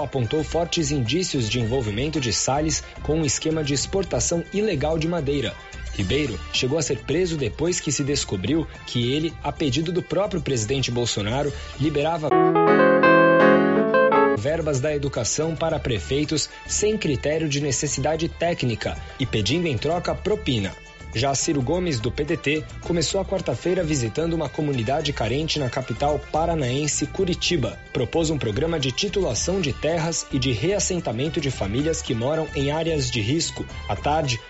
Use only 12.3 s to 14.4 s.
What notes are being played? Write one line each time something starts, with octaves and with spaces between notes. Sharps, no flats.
E3 F#4
G#4
G#3 C#4 F#4 C#5
C5
E3 C5
G#3 C#4 F#4 C#5
A3
C5
C#4 G#4 A4 C#5